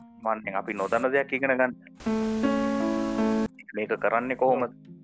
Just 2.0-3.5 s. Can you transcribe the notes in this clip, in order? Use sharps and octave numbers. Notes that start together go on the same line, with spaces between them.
A3
C#4
E4
A3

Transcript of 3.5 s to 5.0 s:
මේක කරන්නේ කොහොමද?